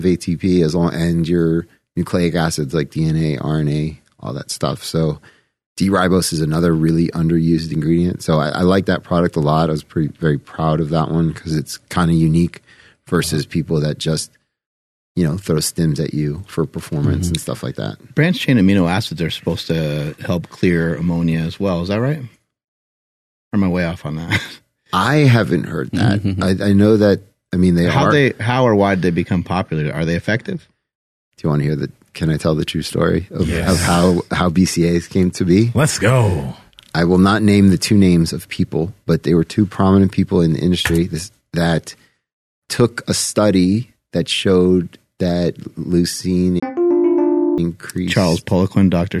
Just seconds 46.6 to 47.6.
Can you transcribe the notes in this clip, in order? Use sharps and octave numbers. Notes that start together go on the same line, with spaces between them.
C4
F4
D4
E4
D4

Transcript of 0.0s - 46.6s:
ATP as long and your nucleic acids like DNA, RNA, all that stuff. So D ribose is another really underused ingredient. So I, I like that product a lot. I was pretty very proud of that one because it's kind of unique versus people that just you know throw stims at you for performance mm-hmm. and stuff like that. Branched chain amino acids are supposed to help clear ammonia as well. Is that right? Or am I way off on that? I haven't heard that. Mm-hmm. I, I know that. I mean, they how are. they how or why did they become popular? Are they effective? do you want to hear the? Can I tell the true story of, Yes. of how how BCAs came to be? Let's go. I will not name the two names of people, but they were two prominent people in the industry this, that took a study that showed that leucine